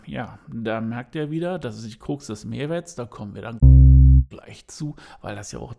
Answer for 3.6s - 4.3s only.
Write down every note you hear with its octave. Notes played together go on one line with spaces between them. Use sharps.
C2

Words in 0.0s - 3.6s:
ja, da merkt ihr wieder, das ist die Krux des Mehrwerts, da kommen wir dann